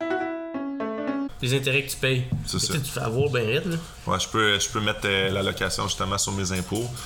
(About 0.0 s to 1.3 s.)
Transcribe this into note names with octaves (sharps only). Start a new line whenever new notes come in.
E4
F#4
E4
C#4
A3
D4
C#4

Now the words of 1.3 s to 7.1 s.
Les intérêts que tu payes. C'est ça. tu sais, Tu fais avoir bien vite, là. Ouais, je peux, je peux mettre euh, la location justement sur mes impôts.